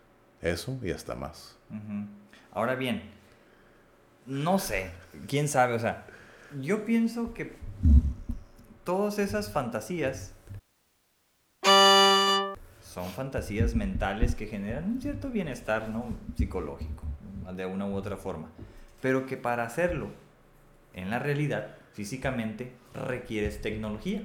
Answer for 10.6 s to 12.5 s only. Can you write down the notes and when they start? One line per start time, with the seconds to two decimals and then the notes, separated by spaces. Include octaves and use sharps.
11.65 G3 D5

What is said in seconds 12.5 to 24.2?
son fantasías mentales que generan un cierto bienestar ¿no? psicológico, de una u otra forma, pero que para hacerlo en la realidad, físicamente, requieres tecnología.